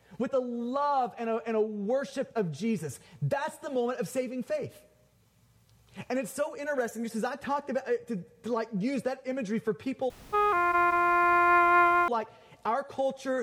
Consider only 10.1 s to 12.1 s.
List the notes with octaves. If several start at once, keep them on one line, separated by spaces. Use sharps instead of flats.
G#4
F4
F4
F4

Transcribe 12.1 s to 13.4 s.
like our culture